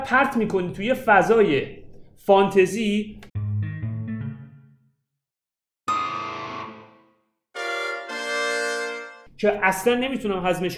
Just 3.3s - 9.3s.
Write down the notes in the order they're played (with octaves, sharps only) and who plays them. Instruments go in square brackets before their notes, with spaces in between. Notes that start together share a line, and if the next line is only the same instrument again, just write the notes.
[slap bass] G#2
D#3
A2
A3
C#3
[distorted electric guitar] A2 C5 [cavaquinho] D#6
[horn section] C#4 F4 G4 A#4 D5 F5
A#3 D4 C5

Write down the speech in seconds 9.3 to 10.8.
که اصلا نمی‌تونم هضمش